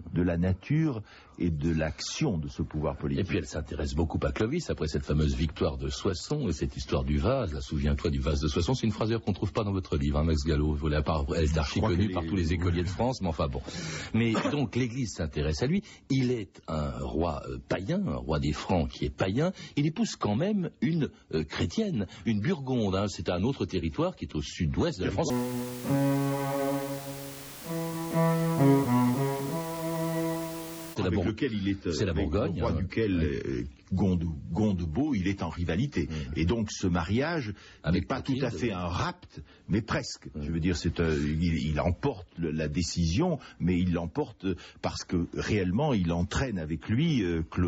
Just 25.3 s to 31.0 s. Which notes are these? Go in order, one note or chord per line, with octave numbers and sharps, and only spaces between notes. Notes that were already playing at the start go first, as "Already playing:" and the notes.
Already playing: B2
C#3
E3
E3
C#3
B2
C#3
E3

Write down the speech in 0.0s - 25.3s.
de la nature et de l'action de ce pouvoir politique. Et puis elle s'intéresse beaucoup à Clovis, après cette fameuse victoire de Soissons et cette histoire du vase. Souviens-toi du vase de Soissons, c'est une phrase qu'on trouve pas dans votre livre, hein, Max Gallo. Elle est archi connue par tous les écoliers de France, mais enfin bon. Mais donc l'Église s'intéresse à lui. Il est un roi euh, païen, un roi des Francs qui est païen. Il épouse quand même une euh, chrétienne, une Burgonde. Hein. c'est un autre territoire qui est au sud-ouest de la France.